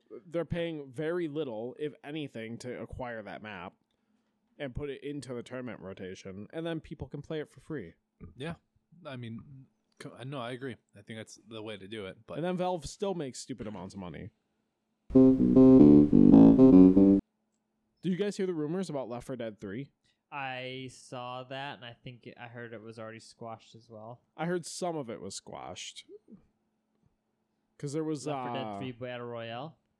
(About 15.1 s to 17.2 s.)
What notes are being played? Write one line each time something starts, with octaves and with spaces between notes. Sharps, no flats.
C3
B1
C3
D2
G1
A1
C3
F#2
G2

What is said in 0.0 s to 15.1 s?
they're paying very little if anything to acquire that map and put it into the tournament rotation and then people can play it for free Yeah, I mean, no, I agree. I think that's the way to do it. But and then valve still makes stupid amounts of money